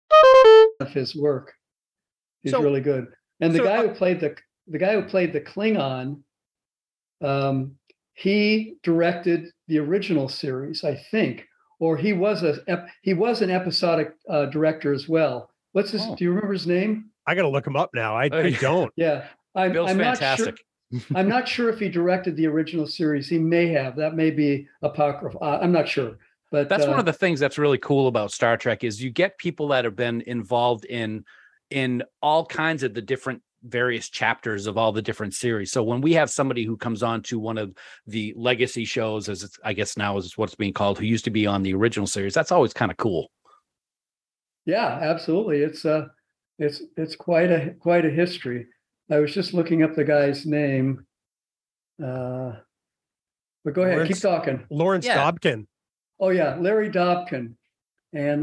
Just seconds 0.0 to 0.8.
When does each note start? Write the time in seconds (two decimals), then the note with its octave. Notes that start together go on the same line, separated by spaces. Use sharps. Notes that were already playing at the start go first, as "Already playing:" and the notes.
0.13 D#5
0.23 C5
0.34 C5
0.44 A4